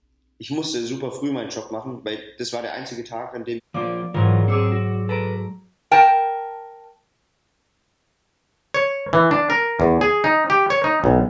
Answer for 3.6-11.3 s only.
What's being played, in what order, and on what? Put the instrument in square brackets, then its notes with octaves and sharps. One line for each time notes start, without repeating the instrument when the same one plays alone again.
[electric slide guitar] F3 A#3 F4 [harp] D5
[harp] G#2 F#3 [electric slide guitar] E3 F4 A#4
[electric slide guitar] C4 G#4 [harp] D6 E6 C#7
[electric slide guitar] F#4
[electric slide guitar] A4 B4 [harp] A#5 D7
[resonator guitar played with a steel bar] A#4 G5 A5
[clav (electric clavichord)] C#5
E3
D4
A#4
E2
G#4
D#4
G4
C#5
D#4
B1